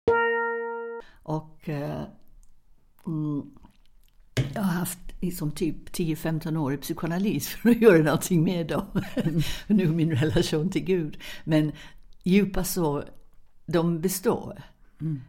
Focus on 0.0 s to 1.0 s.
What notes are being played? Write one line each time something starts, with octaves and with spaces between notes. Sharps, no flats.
A#4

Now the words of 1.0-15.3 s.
Och uh, mm, jag har haft liksom typ 10-15 år i psykoanalys för att göra någonting med dem. Mm. nu min relation till Gud. Men djupa sår, de består. Mm.